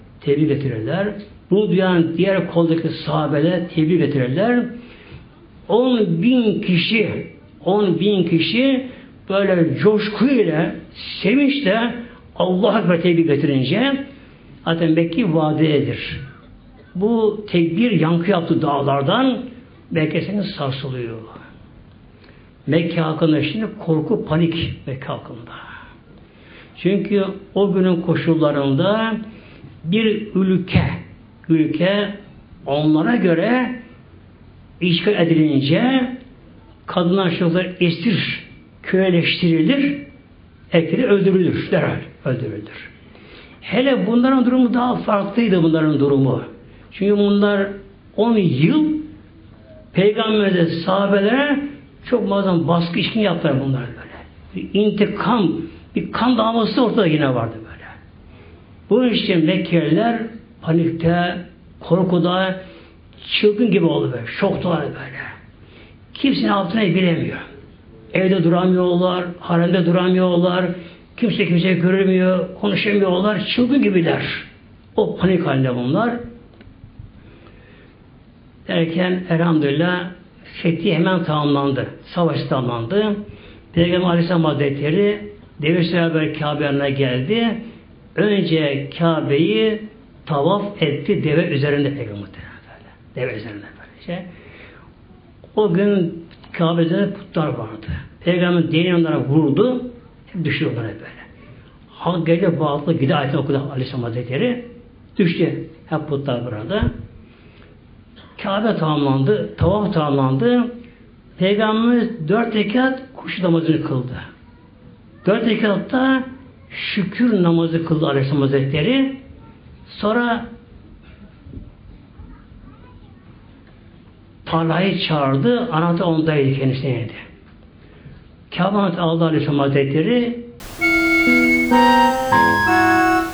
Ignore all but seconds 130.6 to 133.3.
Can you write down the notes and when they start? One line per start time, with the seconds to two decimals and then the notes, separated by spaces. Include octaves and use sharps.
130.81 E4 F5 C#7
131.27 B3
131.71 B3 C4 A#5 G6
132.31 E2 G#2 A#5 C6 G#6
132.67 E4 F#4 E6